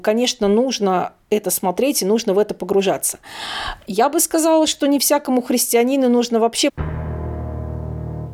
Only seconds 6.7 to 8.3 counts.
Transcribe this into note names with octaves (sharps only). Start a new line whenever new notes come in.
D#1 D#2 B2